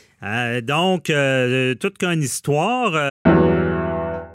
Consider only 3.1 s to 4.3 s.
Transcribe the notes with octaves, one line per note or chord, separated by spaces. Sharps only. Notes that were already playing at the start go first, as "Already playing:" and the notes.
E2 G2 E3 F#3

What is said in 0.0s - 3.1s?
Euh, donc, toute qu'une histoire.